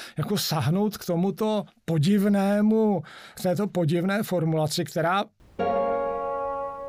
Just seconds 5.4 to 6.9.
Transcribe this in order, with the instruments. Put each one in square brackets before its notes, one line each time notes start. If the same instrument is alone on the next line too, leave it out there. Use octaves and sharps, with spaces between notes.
[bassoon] C#4 [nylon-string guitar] A#4 C#5 F5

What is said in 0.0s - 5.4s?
jako sahnout k tomuto podivnému, k této podivné formulaci, která